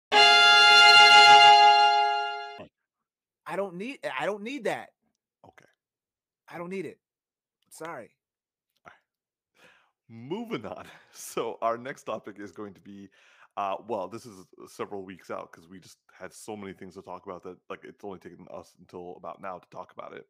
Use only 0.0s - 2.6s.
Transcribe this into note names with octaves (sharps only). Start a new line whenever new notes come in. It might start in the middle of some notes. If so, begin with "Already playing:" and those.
G#4 F5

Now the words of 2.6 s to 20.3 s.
One. I don't need. I don't need that. Okay. I don't need it. Sorry. Moving on. So our next topic is going to be, uh, well, this is several weeks out because we just had so many things to talk about that like it's only taken us until about now to talk about it.